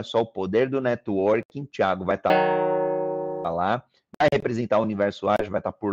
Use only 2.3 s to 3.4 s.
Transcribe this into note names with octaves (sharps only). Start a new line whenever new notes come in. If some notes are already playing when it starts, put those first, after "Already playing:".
Already playing: D#3 F#3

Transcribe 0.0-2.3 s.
só o poder do networking. Thiago vai estar